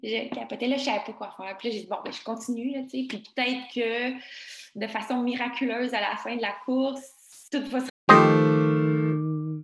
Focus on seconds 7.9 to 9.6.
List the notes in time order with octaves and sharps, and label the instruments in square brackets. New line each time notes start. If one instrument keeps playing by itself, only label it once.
[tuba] D#3 [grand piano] F3 A3 D6 [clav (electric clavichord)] G4 C5 D#5